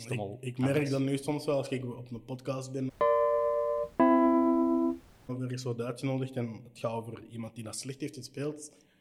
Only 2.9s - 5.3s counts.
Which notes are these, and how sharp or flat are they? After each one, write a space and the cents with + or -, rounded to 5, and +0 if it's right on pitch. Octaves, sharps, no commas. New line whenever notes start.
A#4 +0 D5 +0 C6 -35
C4 -10 E4 +15